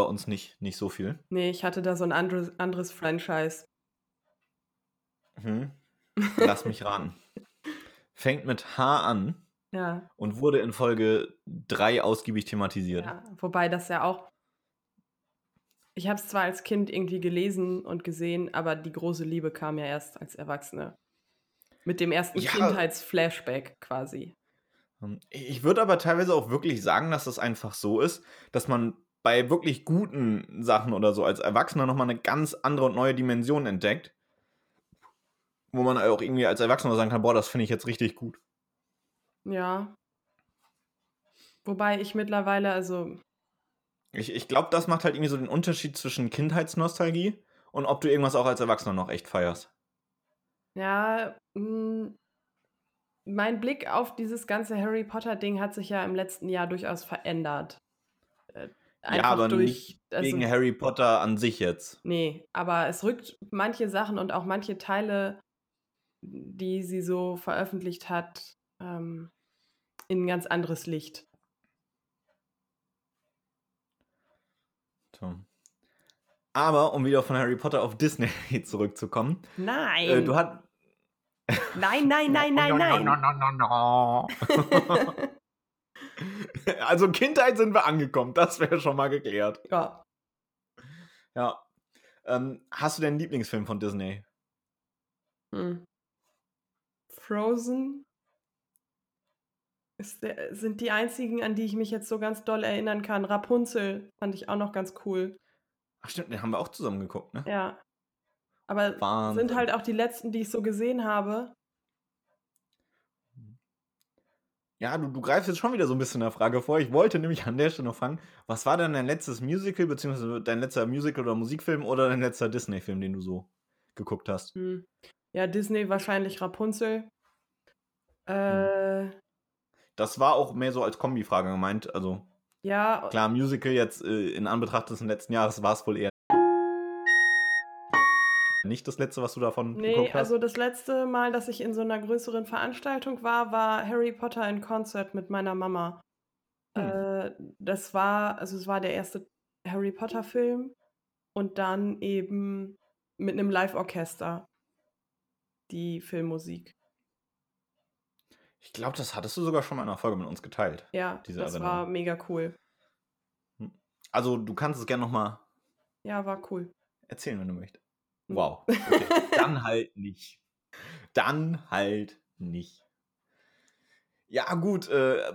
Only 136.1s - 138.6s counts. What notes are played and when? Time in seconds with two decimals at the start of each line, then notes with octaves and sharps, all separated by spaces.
136.30 F4 G#5
137.06 A#6
137.94 C#6 A#6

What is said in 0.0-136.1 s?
uns nicht, nicht so viel. nee, ich hatte da so ein anderes, anderes Franchise. Mhm. Lass mich raten. Fängt mit H an Ja, und wurde in Folge 3 ausgiebig thematisiert. ja. Wobei das ja auch. Ich habe es zwar als Kind irgendwie gelesen und gesehen, aber die große Liebe kam ja erst als Erwachsene. Mit dem ersten Ja. Kindheitsflashback quasi. Ähm, Ich würde aber teilweise auch wirklich sagen, dass es einfach so ist, dass man bei wirklich guten Sachen oder so als Erwachsener nochmal eine ganz andere und neue Dimension entdeckt. Wo man auch irgendwie als Erwachsener sagen kann, boah, das finde ich jetzt richtig gut. Ja. Wobei ich mittlerweile, also, Ich, ich glaube, das macht halt irgendwie so den Unterschied zwischen Kindheitsnostalgie und ob du irgendwas auch als Erwachsener noch echt feierst. Ja, mh, mein Blick auf dieses ganze Harry Potter-Ding hat sich ja im letzten Jahr durchaus verändert. Äh, ja, aber durch. nicht also- wegen Harry Potter an sich jetzt. Nee, aber es rückt manche Sachen und auch manche Teile, die sie so veröffentlicht hat, ähm, in ein ganz anderes Licht. So. Aber um wieder von Harry Potter auf Disney zurückzukommen, Nein! äh, du hast. nein, nein, nein, nein, nein! also Kindheit sind wir angekommen, das wäre schon mal geklärt. ja. Ja. Ähm, hast du denn einen Lieblingsfilm von Disney? Hm. Frozen der, sind die einzigen, an die ich mich jetzt so ganz doll erinnern kann. Rapunzel fand ich auch noch ganz cool. Ach stimmt, den haben wir auch zusammen geguckt, ne? Ja. Aber Wahnsinn. sind halt auch die letzten, die ich so gesehen habe. Ja, du, du greifst jetzt schon wieder so ein bisschen der Frage vor. Ich wollte nämlich an der Stelle noch fragen, was war denn dein letztes Musical, beziehungsweise dein letzter Musical- oder Musikfilm oder dein letzter Disney-Film, den du so geguckt hast? Hm. Ja, Disney wahrscheinlich Rapunzel. Äh, Das war auch mehr so als Kombifrage gemeint. Also ja, klar, Musical jetzt äh, in Anbetracht des letzten Jahres war es wohl eher